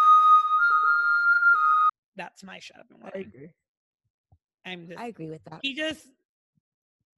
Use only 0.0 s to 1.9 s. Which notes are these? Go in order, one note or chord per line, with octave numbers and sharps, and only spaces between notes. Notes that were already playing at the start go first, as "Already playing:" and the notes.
Already playing: D#6
F6
D#6
F6
F6
D#6